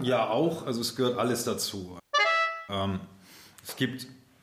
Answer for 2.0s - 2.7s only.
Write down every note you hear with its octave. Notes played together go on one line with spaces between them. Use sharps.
D5
G#4
E5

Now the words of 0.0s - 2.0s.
Ja, auch. Also es gehört alles dazu.